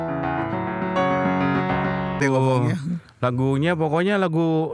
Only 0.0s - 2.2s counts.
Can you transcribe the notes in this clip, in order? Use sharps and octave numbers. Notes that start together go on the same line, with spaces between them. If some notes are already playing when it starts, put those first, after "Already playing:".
Already playing: E2 E3 E5 A5
C#3
E2
A2
F#3
A2
F#3
C#3 C#5 F#5
F#2
F#2
C#3
F#3
C#2
F#3